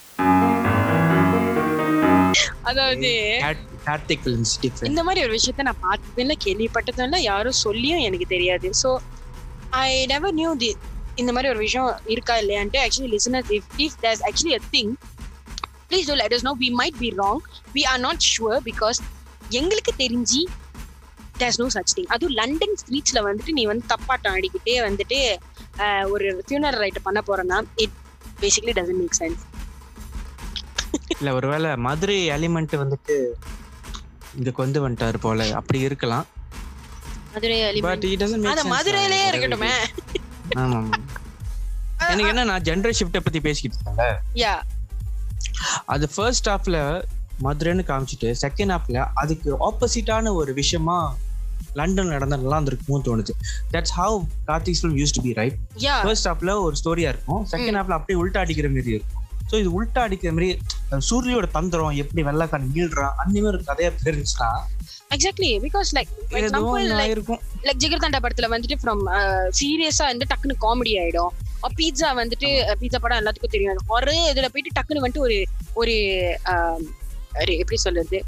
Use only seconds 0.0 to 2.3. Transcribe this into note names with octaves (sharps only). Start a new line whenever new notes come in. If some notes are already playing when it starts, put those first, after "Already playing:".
F#2
A#3
G#1
E3
F#2
A#3
D#3
D#4
F#2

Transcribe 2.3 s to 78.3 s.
அதாவது கார்த்திக் ஃபிலிம்ஸ் டிஃபரெண்ட் இந்த மாதிரி ஒரு விஷயத்த நான் பார்த்ததும் இல்ல கேள்விப்பட்டதும் இல்ல யாரும் சொல்லியும் எனக்கு தெரியாது. So I never knew the இந்த மாதிரி ஒரு விஷயம் இருக்கா இல்லையான்ட்டு actually listeners if if there's actually a thing please do let us know. We might be wrong. We are not sure because எங்களுக்கு தெரிஞ்சு தேர்ஸ் நோ சச் திங் அதுவும் London ஸ்ட்ரீட்ஸ்ல வந்துட்டு நீ வந்து தப்பாட்டம் ஆடிக்கிட்டே வந்துட்டு ஒரு ஃபியூனர் ரைட் பண்ண போறேன்னா it basically doesn't make sense இல்ல ஒருவேளை மதுரை எலிமெண்ட் வந்துட்டு இங்க கொண்டு வந்துட்டாரு போல. அப்படி இருக்கலாம். இருக்கட்டுமே. ஆமா எனக்கு என்ன நான் ஜெண்டர் பத்தி பேசிக்கிட்டு இருக்கேன்ல யா. அது ஃபர்ஸ்ட் ஹாஃப்ல மதுரைன்னு காமிச்சிட்டு செகண்ட் ஹாஃப்ல அதுக்கு ஆப்போசிட்டான ஒரு விஷயமா லண்டன் நடந்தா நல்லா இருந்திருக்குமோ தோணுச்சு that's how Karthik film used to be right first ஹாஃப்ல ஒரு ஸ்டோரியா இருக்கும். செகண்ட் ஹாஃப்ல அப்படியே உல்ட்டா அடிக்கிற மாதிரி இருக்கும். ஸோ இது உல்ட்டா அடிக்கிற மாதிரி சூரியோட தந்திரம் எப்படி வெள்ளக்காரன் மீள்றான் அந்த மாதிரி ஒரு கதையா தெரிஞ்சுச்சுன்னா எக்ஸாக்ட்லி பிகாஸ் லைக் ஒண்ணு லைக் லைக் ஜிகர்தண்டா படத்துல வந்துட்டு ஃப்ரம் சீரியஸா வந்து டக்குனு காமெடி ஆயிடும். பீட்சா வந்துட்டு பீட்சா படம் எல்லாத்துக்கும் தெரியும். ஒரே இதுல போயிட்டு டக்குனு வந்துட்டு ஒரு ஒரு எப்படி சொல்றது?